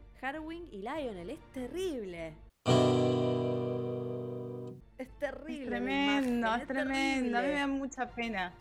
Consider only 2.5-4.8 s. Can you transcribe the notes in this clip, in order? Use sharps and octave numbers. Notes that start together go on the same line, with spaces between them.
G2 B2 D3 D#3 E4